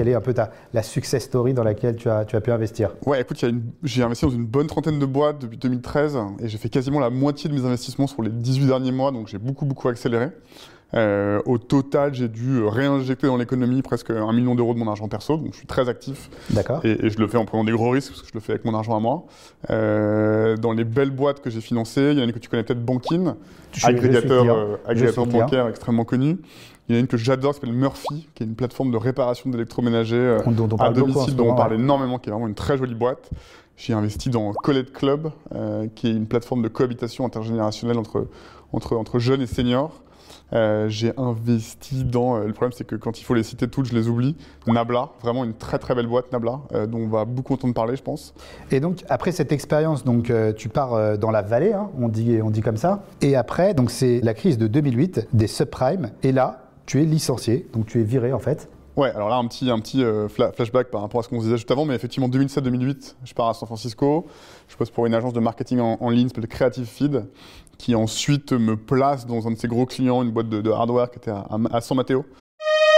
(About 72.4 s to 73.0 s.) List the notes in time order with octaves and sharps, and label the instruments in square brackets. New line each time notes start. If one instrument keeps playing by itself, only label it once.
[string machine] D#5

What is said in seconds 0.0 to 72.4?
Quelle est un peu ta, la success story dans laquelle tu as, tu as pu investir? Ouais, écoute, j'ai investi dans une bonne trentaine de boîtes depuis 2013 et j'ai fait quasiment la moitié de mes investissements sur les 18 derniers mois, donc j'ai beaucoup, beaucoup accéléré. Euh, au total, j'ai dû euh, réinjecter dans l'économie presque un million d'euros de mon argent perso, donc je suis très actif D'accord. et, et je le fais en prenant des gros risques parce que je le fais avec mon argent à moi. Euh, dans les belles boîtes que j'ai financées, il y en a une que tu connais peut-être, Bankin, Je agrégateur, euh, agrégateur bancaire extrêmement connu. Il y en a une que j'adore, qui s'appelle Murphy, qui est une plateforme de réparation d'électroménager euh, à ce domicile, dont on parle énormément, qui est vraiment une très jolie boîte. J'ai investi dans Colette Club, euh, qui est une plateforme de cohabitation intergénérationnelle entre, entre, entre jeunes et seniors. Euh, j'ai investi dans. euh, le problème, c'est que quand il faut les citer toutes, je les oublie. Nabla, vraiment une très très belle boîte, Nabla, euh, dont on va beaucoup entendre parler, je pense. Et donc, après cette expérience, donc, tu pars dans la vallée, hein, on, dit, on dit comme ça. Et après, donc, c'est la crise de 2008 des subprimes. Et là, tu es licencié, donc tu es viré en fait. Ouais, alors là, un petit, un petit euh, fla- flashback par rapport à ce qu'on disait juste avant, mais effectivement, 2007-2008, je pars à San Francisco, je bosse pour une agence de marketing en, en ligne, s'appelle Creative Feed, qui ensuite me place dans un de ses gros clients, une boîte de, hardware qui était à, San Mateo,